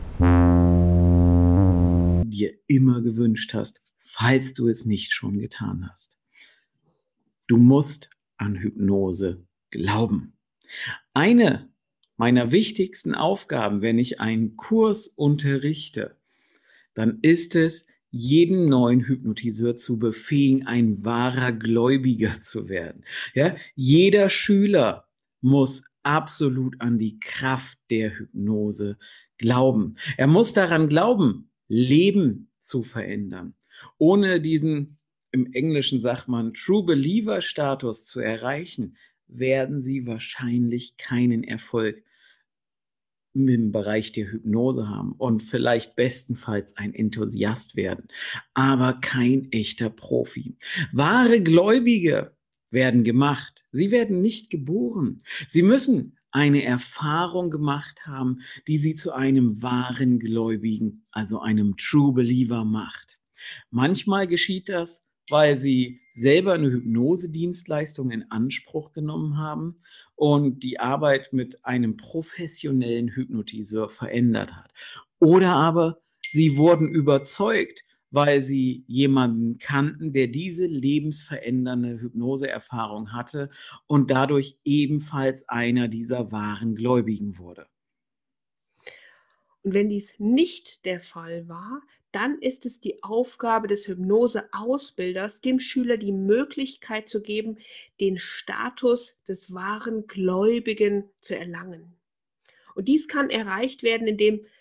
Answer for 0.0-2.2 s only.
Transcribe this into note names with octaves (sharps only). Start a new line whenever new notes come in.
F2
G2
F#2
F2